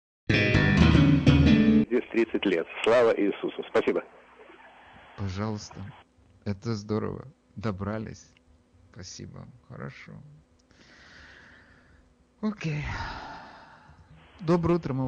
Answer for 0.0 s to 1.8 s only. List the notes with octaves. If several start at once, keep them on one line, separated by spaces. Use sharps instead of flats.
G#2 B2
G1 G2
D#2 A2 C3 D#3
E2 D3 C#4
D#2 C#3 B3
G#3 A3 B3 D4